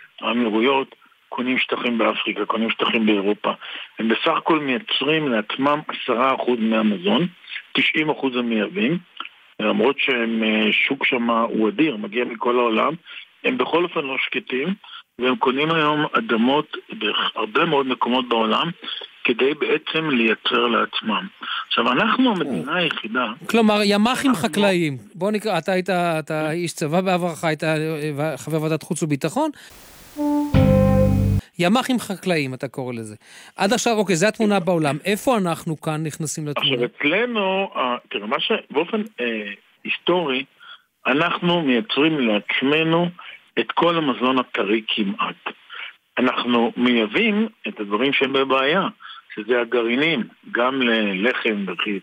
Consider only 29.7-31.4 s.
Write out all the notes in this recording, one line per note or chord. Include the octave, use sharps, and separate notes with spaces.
D4
G1 C2 D3 C4